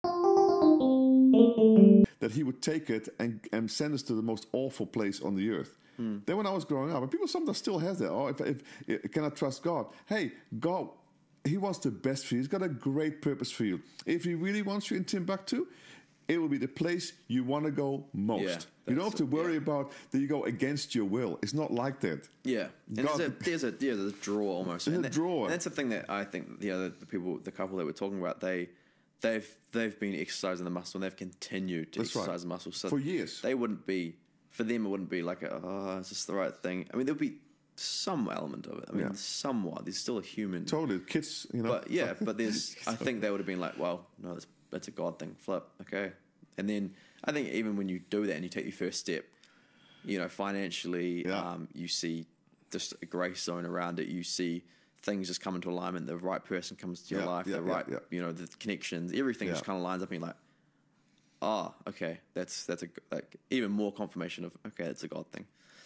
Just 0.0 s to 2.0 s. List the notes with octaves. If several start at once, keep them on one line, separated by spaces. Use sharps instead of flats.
F4
G4
G4
F4
D#4
C4
A3
A#3
A3
G3